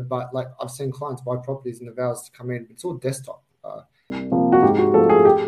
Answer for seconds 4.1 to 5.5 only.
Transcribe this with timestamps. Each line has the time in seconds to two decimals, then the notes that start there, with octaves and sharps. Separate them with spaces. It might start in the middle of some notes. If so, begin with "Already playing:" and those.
Already playing: C2
4.31 C3 F3 A#3
4.52 F#4
4.62 G#2 G4
4.78 F#4
4.94 F3 A3 C4 A4
5.10 G#4
5.25 G4